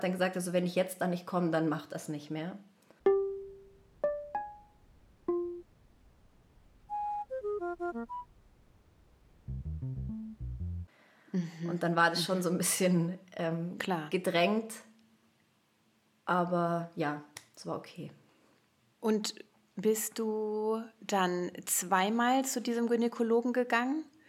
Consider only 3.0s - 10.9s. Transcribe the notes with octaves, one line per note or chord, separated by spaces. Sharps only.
G4
D5
G#5
F4
G#5
C5
G#4
F4
F4
A#3
B5
C2
D#2
C3
C2
A3
B1
F2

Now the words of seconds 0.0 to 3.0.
dann gesagt, also wenn ich jetzt da nicht komme, dann macht das nicht mehr.